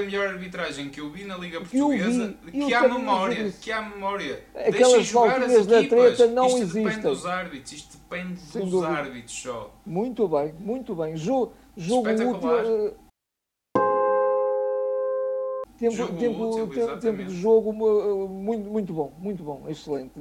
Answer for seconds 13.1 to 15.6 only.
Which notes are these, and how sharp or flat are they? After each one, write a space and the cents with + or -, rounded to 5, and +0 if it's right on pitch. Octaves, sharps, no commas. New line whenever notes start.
G#4 +5 C5 +0